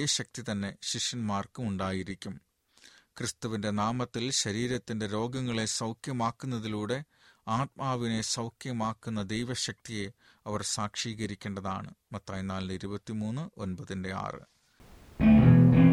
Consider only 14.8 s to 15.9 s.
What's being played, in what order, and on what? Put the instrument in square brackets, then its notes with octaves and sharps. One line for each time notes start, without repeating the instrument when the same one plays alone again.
[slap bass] D2 G#3 A3
B2 E3
E3 B3 C4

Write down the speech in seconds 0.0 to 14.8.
ശക്തി തന്നെ ശിഷ്യന്മാർക്കും ഉണ്ടായിരിക്കും. ക്രിസ്തുവിന്റെ നാമത്തിൽ ശരീരത്തിന്റെ രോഗങ്ങളെ സൗഖ്യമാക്കുന്നതിലൂടെ ആത്മാവിനെ സൗഖ്യമാക്കുന്ന ദൈവശക്തിയെ അവർ സാക്ഷീകരിക്കേണ്ടതാണ്. മത്തായി നാലിന് ഇരുപത്തിമൂന്ന് ഒൻപതിന്റെ ആറ്.